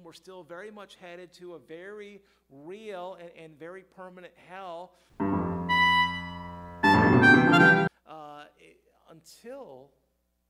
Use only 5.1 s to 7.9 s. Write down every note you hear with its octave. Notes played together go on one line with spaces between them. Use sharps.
G2
F2
B5
G2 A5
F2 A2
G2 B2
A2 C3
B2 D3 G5
C3 E3
D3 F3
F5
E3 G3 G5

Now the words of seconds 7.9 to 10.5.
uh, it, until